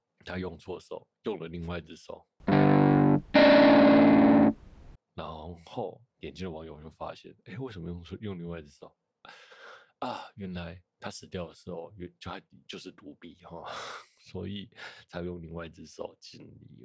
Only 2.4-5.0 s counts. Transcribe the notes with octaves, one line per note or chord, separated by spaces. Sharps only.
G2 D3
A2 C#4 D4 D5 D#5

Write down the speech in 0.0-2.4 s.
他用错手，用了另外一只手，